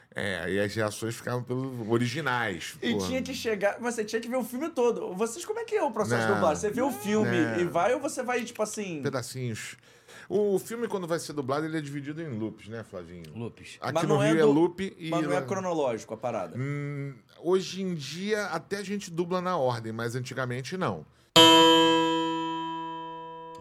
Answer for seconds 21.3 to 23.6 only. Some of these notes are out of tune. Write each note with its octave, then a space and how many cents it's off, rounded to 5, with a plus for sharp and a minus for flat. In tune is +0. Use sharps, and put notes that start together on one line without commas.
E3 -15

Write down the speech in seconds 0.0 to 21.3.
É, e as reações ficavam pelos originais. E porra. tinha que chegar. Você tinha que ver o filme todo. Vocês, como é que é o processo de Não. dublagem? Você vê o filme Não. e vai, ou você vai, tipo assim. Pedacinhos. O filme, quando vai ser dublado, ele é dividido em loops, né, Flavinho? Lupes. Aqui Mas no não é Rio é, do- loop e. Mas não é cronológico a parada. Hum, hoje em dia, até a gente dubla na ordem, mas antigamente não.